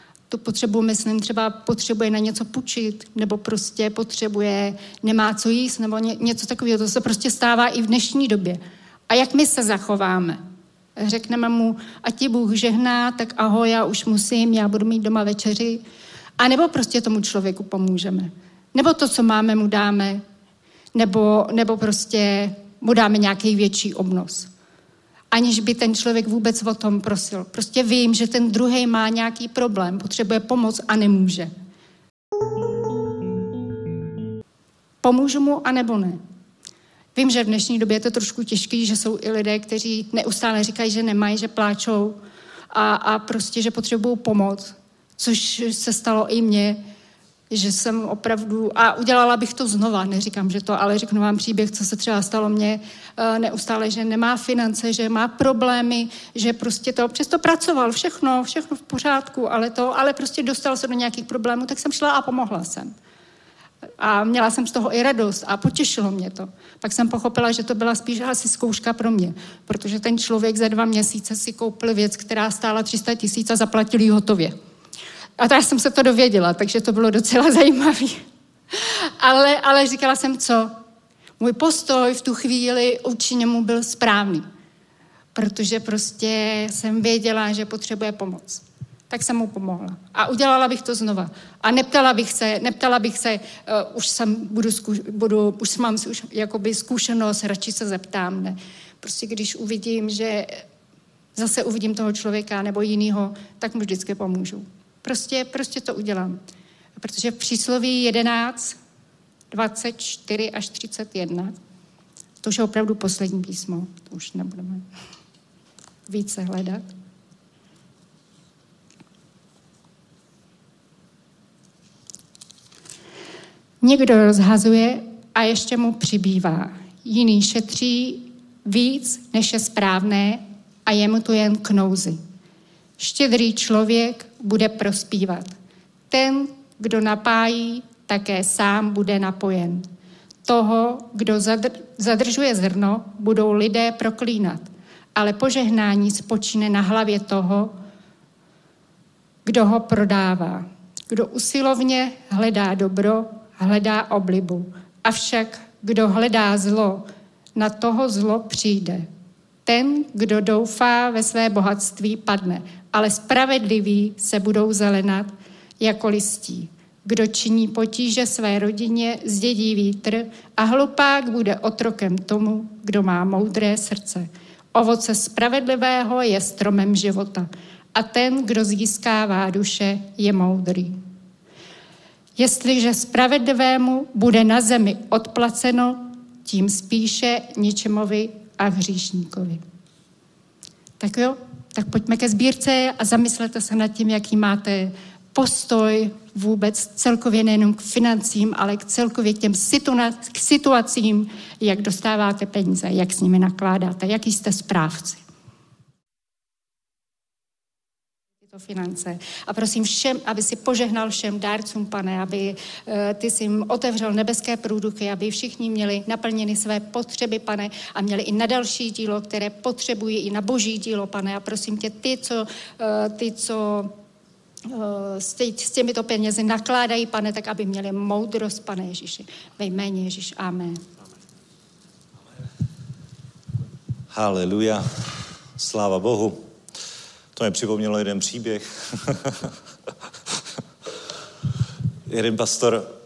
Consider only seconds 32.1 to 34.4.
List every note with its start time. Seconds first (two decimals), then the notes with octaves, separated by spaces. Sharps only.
32.32 G#4
32.41 B2 A4
32.57 G#3
32.62 A#4
32.73 B2
32.84 A4
32.89 B3
33.05 A2
33.22 F#3
33.37 A2
33.53 B3
33.70 A2
33.86 E3
34.01 A2
34.18 A3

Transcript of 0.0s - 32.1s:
Tu potřebu, myslím, třeba potřebuje na něco půjčit, nebo prostě potřebuje, nemá co jíst, nebo ně, něco takového. To se prostě stává i v dnešní době. A jak my se zachováme? Řekneme mu, a ti Bůh žehná, tak ahoj, já už musím, já budu mít doma večeři. A nebo prostě tomu člověku pomůžeme. Nebo to, co máme, mu dáme. Nebo, nebo prostě mu dáme nějaký větší obnos. Aniž by ten člověk vůbec o tom prosil. Prostě vím, že ten druhý má nějaký problém, potřebuje pomoc a nemůže.